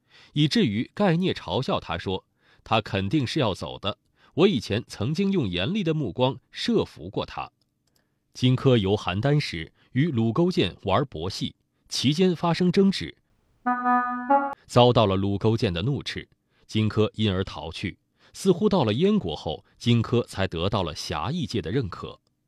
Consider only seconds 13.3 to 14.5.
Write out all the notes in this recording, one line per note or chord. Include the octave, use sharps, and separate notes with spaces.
B3
B3
C#4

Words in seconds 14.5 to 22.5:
遭到了鲁勾践的怒斥，荆轲因而逃去。似乎到了燕国后，荆轲才得到了侠义界的认可。